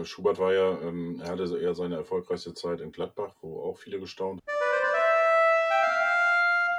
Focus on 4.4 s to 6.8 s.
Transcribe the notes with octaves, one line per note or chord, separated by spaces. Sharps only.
D5
B4
C5
D5
E5
G5
F5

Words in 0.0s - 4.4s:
Schubert war ja, ähm, er hatte eher seine erfolgreichste Zeit in Gladbach, wo auch viele gestaunt